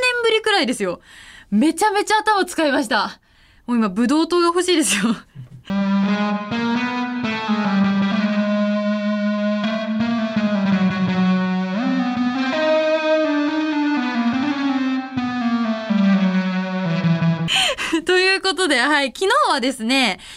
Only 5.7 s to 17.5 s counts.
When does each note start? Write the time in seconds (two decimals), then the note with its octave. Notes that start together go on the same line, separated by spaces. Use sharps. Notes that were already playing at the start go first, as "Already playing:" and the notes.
Already playing: G3
6.03 G#3
6.51 A#3
6.76 B3
7.24 A3
7.48 G#3
7.65 G3
7.84 G3
8.02 G3
8.11 A3
8.20 G#3
9.64 A3
10.00 A#3
10.18 A3
10.36 G#3
10.55 G3
10.66 G3
10.72 F#3
10.90 F#3
11.08 F#3
11.81 C4
11.99 B3
12.17 B3
12.35 C4
12.53 D#4
13.25 D4
13.48 D#4
13.72 D4
13.97 B3
14.15 A#3
14.33 C4
14.43 D4
14.51 C#4
14.69 C4
15.17 B3
15.41 A#3
15.65 A3
15.89 G3
16.13 F#3
16.85 E3
17.04 E3
17.22 E3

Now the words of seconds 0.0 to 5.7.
ぶりくらいですよ。めちゃめちゃ頭使いました。もう今、ブドウ糖が欲しいですよ。